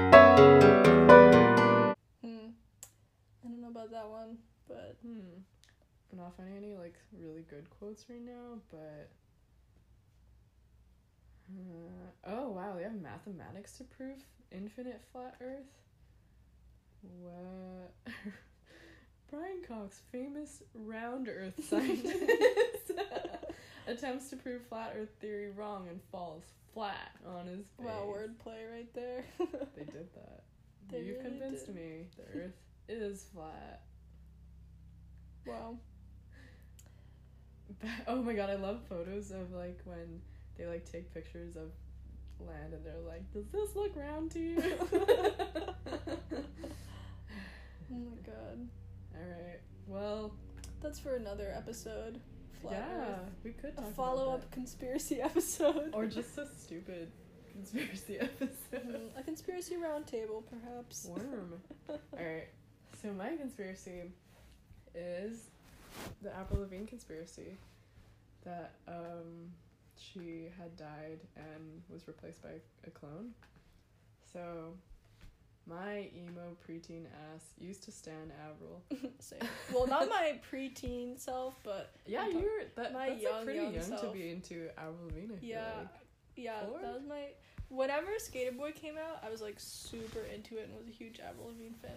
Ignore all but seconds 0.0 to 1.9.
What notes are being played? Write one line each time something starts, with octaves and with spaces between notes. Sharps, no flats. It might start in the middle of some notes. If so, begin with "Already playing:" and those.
Already playing: F#2
B3 C#5 E5
C#3
G3
E2
B3 B4 D5
A#2
D4